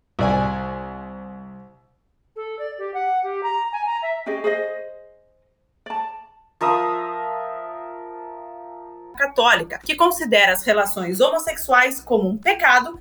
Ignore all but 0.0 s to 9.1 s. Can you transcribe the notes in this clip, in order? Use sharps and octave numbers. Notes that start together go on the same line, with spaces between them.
C2 D5 G#5
A4
D5
G4
F#5
G4
A#5
G#5
A#5
E5
C#4 G4 G#4 D#5
G#4 C5 D#5
D5 A5
F3 A#4 E5 D#6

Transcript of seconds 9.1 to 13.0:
Católica, que considera as relações homossexuais como um pecado